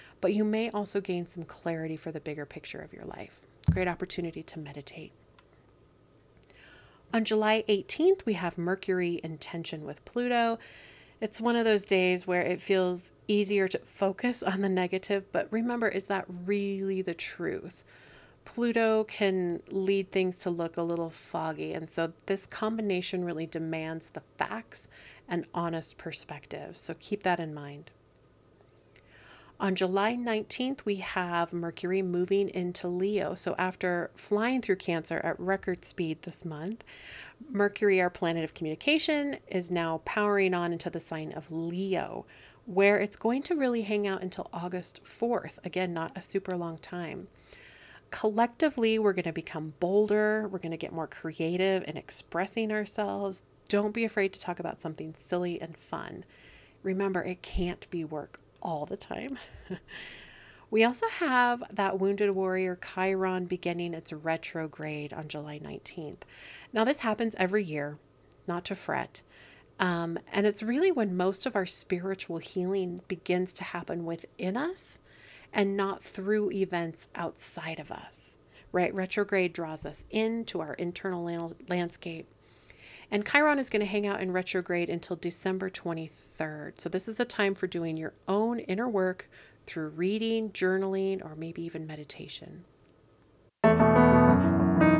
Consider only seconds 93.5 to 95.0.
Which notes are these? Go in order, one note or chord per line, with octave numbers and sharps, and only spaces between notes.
E2 A3
B2 A3
E2 B3
B2
F#2
E3
F#2
E3 D#4